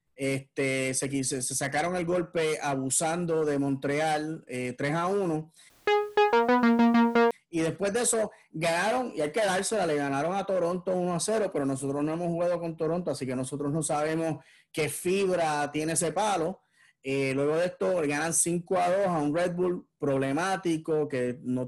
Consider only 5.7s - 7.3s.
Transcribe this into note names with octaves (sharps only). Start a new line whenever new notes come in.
G#4
G#4
A#3
B3
A#3
A#3
A#3
A#3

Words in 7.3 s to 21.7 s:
Y después de eso, ganaron, y hay que dársela, le ganaron a Toronto 1 a 0, pero nosotros no hemos jugado con Toronto, así que nosotros no sabemos qué fibra tiene ese palo. Eh, luego de esto ganan 5 a 2 a un Red Bull problemático que no